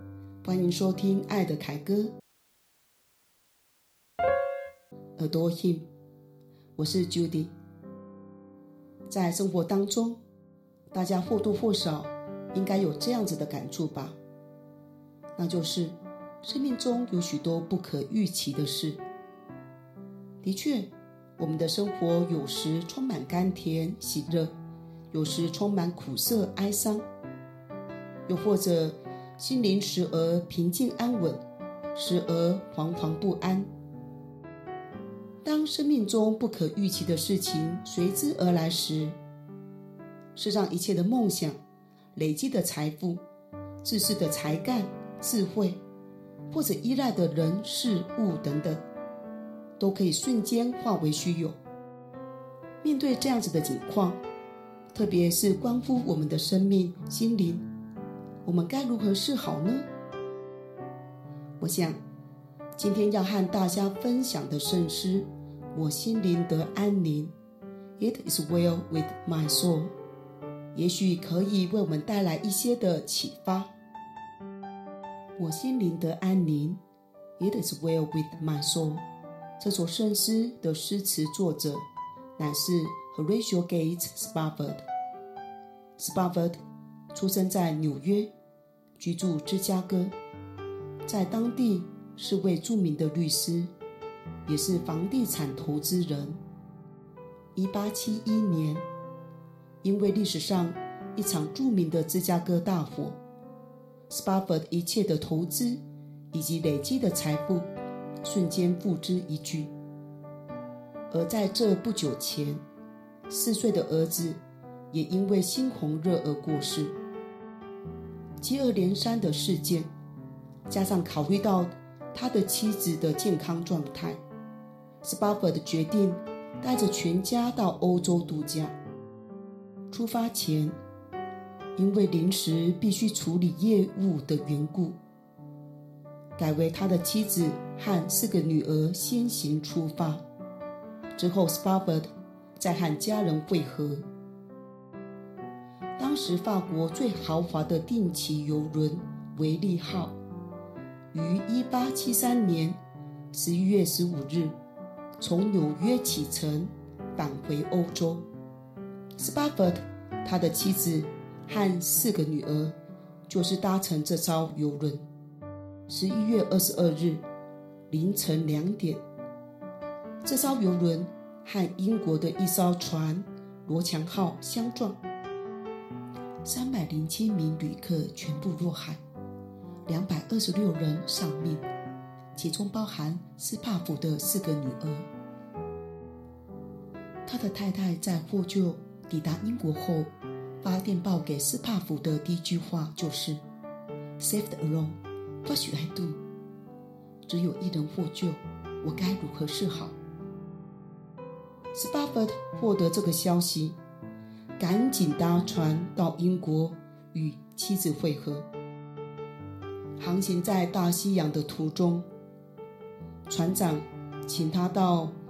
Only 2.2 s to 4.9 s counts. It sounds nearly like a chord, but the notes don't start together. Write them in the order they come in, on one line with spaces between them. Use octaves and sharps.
F5 C5 C#5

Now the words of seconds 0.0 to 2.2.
欢迎收听《爱的凯歌》